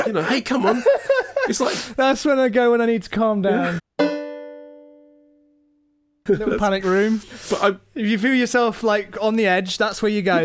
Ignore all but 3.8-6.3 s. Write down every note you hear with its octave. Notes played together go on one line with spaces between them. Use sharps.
D4 B4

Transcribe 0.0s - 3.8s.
You know, hey, come on, It's like That's when I go when I need to calm down.